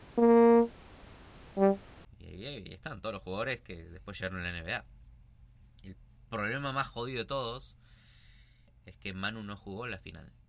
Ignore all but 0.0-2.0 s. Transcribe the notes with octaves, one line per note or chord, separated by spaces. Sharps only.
A#3
G3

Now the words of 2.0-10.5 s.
Y ahí, están todos los jugadores que después llegaron a la NBA. El problema más jodido de todos es que Manu no jugó la final.